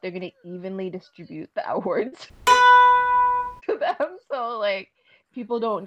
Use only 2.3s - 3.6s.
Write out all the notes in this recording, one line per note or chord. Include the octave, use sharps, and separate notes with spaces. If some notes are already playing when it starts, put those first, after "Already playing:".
B4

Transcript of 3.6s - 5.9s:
to them. So like people don't